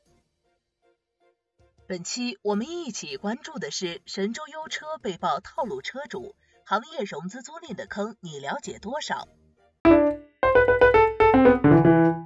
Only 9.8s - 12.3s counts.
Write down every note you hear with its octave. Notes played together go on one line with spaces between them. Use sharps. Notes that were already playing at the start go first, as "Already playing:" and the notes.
E4
D4
C5
B4
B4
B4
A4
A4
C4
B3
D3
E3
E3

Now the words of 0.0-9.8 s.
本期我们一起关注的是神州优车被曝套路车主，行业融资租赁的坑你了解多少？